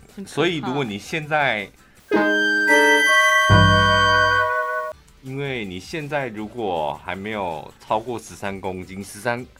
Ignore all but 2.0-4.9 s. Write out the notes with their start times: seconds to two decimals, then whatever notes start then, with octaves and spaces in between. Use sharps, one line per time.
2.11 G#3 D#4 G#4 G6
2.68 D4 A4 A#5 B6
3.06 D#5 C#6
3.49 A1 G2 B4